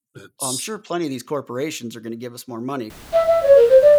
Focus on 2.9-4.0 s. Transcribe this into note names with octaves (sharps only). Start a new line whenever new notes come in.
E5
E5
C#5
A#4
C5
D5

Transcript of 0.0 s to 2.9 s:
It's, Well, I'm sure plenty of these corporations are going to give us more money